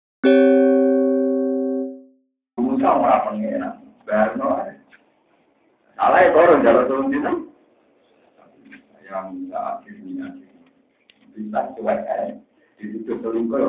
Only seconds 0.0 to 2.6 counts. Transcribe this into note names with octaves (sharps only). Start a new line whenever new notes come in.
C4 G4 C#5